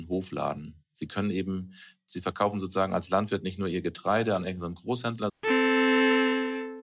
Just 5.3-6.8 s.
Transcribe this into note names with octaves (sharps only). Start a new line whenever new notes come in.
C4 A4